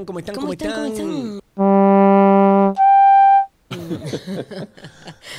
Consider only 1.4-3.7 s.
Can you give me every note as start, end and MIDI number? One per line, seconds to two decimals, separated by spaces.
1.60 2.69 55
2.79 3.41 79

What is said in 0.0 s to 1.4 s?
¿Cómo están? ¿Cómo están? ¿Cómo están?